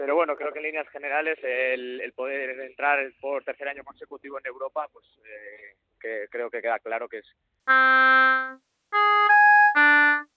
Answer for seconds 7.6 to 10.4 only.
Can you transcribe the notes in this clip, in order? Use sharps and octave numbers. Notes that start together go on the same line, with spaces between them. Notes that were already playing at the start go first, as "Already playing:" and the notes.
C4
G#4
G#5
D4